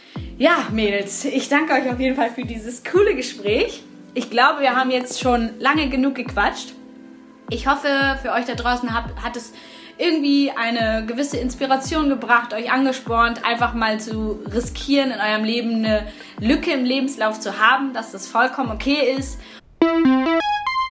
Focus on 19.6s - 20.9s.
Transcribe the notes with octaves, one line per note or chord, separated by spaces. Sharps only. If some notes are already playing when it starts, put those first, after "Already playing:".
E4
C4
E4
G#5
C6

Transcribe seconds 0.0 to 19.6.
ja, Mädels, ich danke euch auf jeden Fall für dieses coole Gespräch. Ich glaube, wir haben jetzt schon lange genug gequatscht. Ich hoffe, für euch da draußen hat, hat es irgendwie eine gewisse Inspiration gebracht, euch angespornt, einfach mal zu riskieren, in eurem Leben eine Lücke im Lebenslauf zu haben, dass das vollkommen okay ist